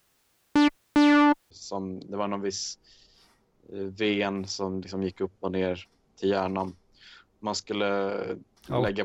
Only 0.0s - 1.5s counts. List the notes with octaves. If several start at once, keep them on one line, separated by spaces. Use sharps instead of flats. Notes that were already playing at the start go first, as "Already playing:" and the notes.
D4
D4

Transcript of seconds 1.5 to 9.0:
Som, det var någon viss eh, ven som liksom gick upp och ner till hjärnan. Man skulle lägga